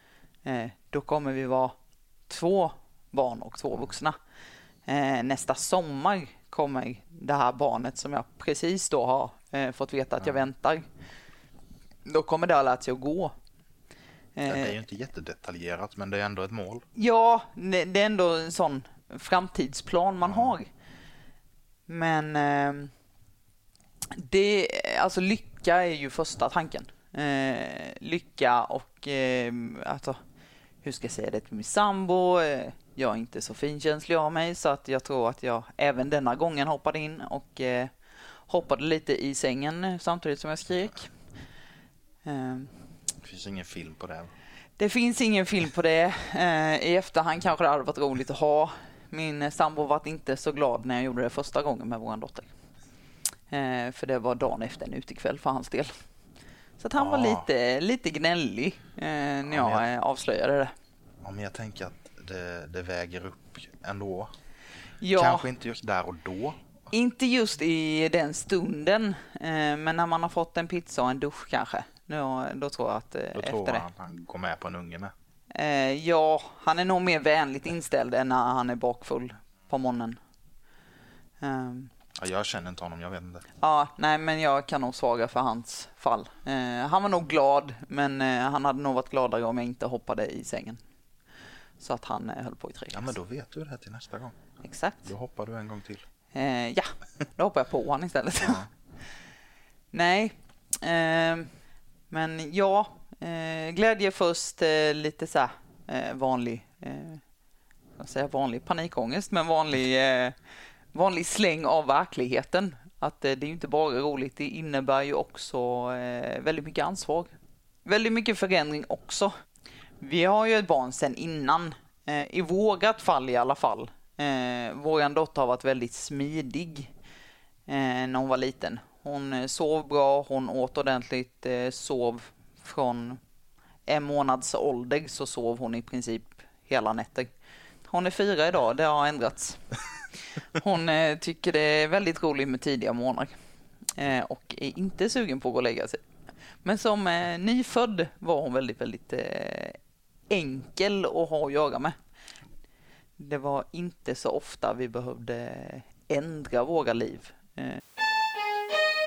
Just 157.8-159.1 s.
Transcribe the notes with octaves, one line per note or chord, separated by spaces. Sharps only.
A5
G#4
D#5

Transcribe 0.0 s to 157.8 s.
eh, då kommer vi vara två barn och två vuxna. Eh, nästa sommar kommer det här barnet som jag precis då har eh, fått veta att jag väntar. Då kommer det ha lärt sig att gå. Det är Eh, ju inte jättedetaljerat, men det är ändå ett mål. Ja, det, det är ändå en sån framtidsplan man har. Men eh, det, alltså lycka är ju första tanken. Eh, lycka och eh, alltså, hur ska jag säga det till min sambo? Eh, jag är inte så finkänslig av mig så att jag tror att jag även denna gången hoppade in och eh, hoppade lite i sängen eh, samtidigt som jag skrek. Eh, Det finns ingen film på det. det finns ingen film på det. Eh, I efterhand kanske det hade varit roligt att ha. Min sambo var inte så glad när jag gjorde det första gången med vår dotter. Eh, för det var dagen efter en utekväll för hans del. Så att han var Ah. lite, lite gnällig eh, när men jag jag- eh, avslöjade det. Ja, men jag tänker att det, det väger upp ändå. Ja, Kanske inte just där och då. inte just i den stunden, eh, men när man har fått en pizza och en dusch kanske. Då, då tror jag att eh, Då efter tror det. han att han går med på en unge med. Eh, ja, han är nog mer vänligt inställd än när han är bakfull på morgonen. Ehm, Ja, jag känner inte honom, jag vet inte. ja, nej, men jag kan nog svara för hans fall. Eh, han var nog glad, men eh, han hade nog varit gladare om jag inte hoppade i sängen. Så att han höll på i tre Ja, men då vet du det här till nästa gång. Exakt. Då hoppar du en gång till. Ja, då hoppar jag på honom istället. Ja. Nej, ehm, men ja, eh, glädje först, eh, lite så här eh, vanlig, eh, jag vanlig panikångest, men vanlig, eh, vanlig släng av verkligheten. Att eh, det är ju inte bara roligt, det innebär ju också eh, väldigt mycket ansvar. Väldigt mycket förändring också. Vi har ju ett barn sedan innan, eh, i vågat fall i alla fall. Vår dotter har varit väldigt smidig när hon var liten. Hon sov bra, hon åt ordentligt, sov från en månads ålder så sov hon i princip hela nätter. Hon är fyra idag, det har ändrats. Hon eh, tycker det är väldigt roligt med tidiga morgnar eh, och är inte sugen på att gå och lägga sig. Men som eh, nyfödd var hon väldigt, väldigt enkel att ha att göra med. Det var inte så ofta vi behövde ändra våra liv,